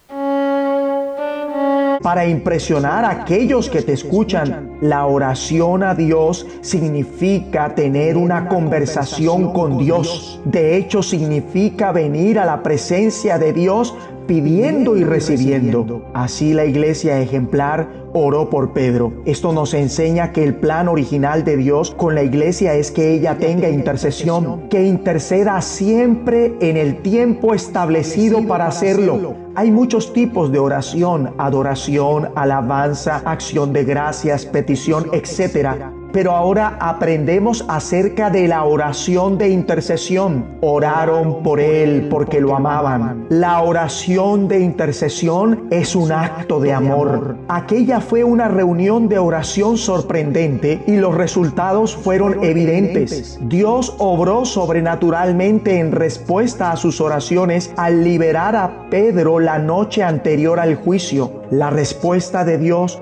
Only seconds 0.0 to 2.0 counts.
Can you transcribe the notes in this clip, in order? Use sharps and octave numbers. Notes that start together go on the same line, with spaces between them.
C#4
D4
C#4